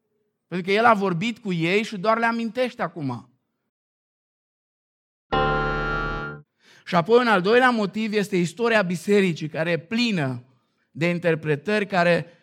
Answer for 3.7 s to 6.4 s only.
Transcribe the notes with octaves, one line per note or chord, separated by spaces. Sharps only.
D#1 D2 E3 C4 F6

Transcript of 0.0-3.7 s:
Pentru că el a vorbit cu ei și doar le amintește acum.